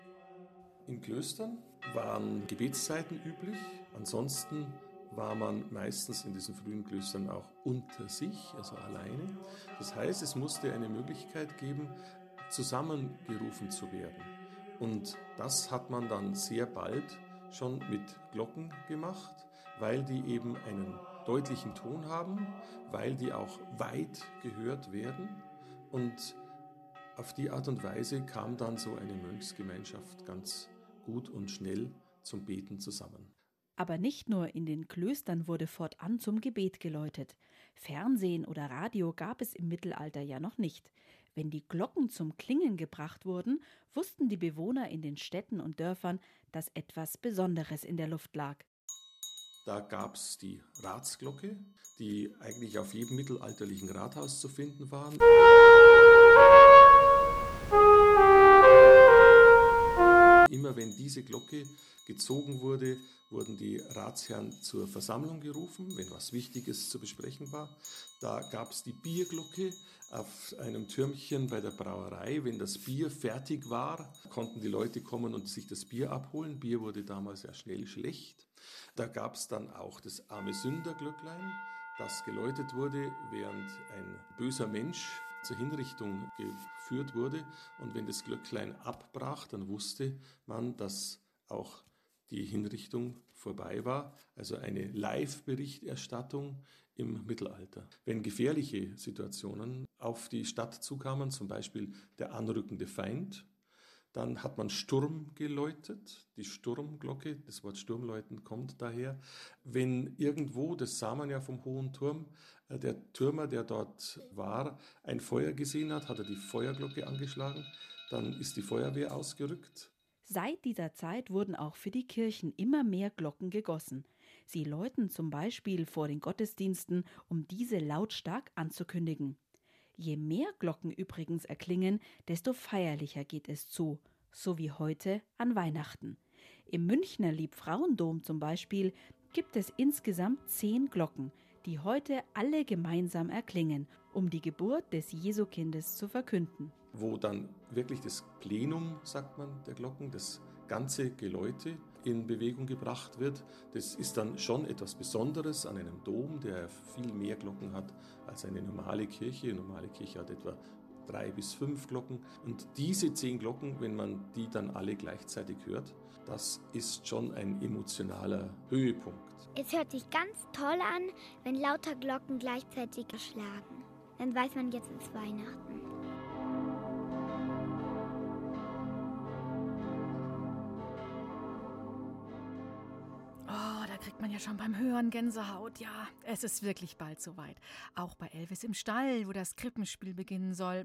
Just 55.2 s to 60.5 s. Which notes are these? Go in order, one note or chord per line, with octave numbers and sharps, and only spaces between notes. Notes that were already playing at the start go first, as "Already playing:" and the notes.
Already playing: A#4
C#5
G#4
G4
C5
A#4
F4